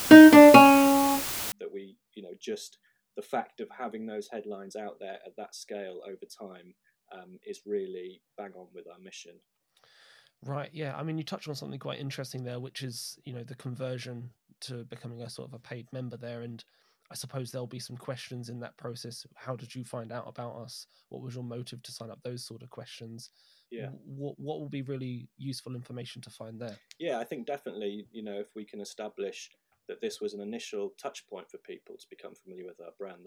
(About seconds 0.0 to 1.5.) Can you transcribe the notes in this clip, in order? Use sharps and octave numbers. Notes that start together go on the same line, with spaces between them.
D#4
D4
C#4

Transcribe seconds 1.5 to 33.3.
That we, you know, just the fact of having those headlines out there at that scale over time um, is really bang on with our mission. Right. Yeah. I mean, you touched on something quite interesting there, which is you know the conversion to becoming a sort of a paid member there, and I suppose there'll be some questions in that process. How did you find out about us? What was your motive to sign up? Those sort of questions. Yeah. What What will be really useful information to find there? Yeah, I think definitely. You know, if we can establish that this was an initial touch point for people to become familiar with our brand,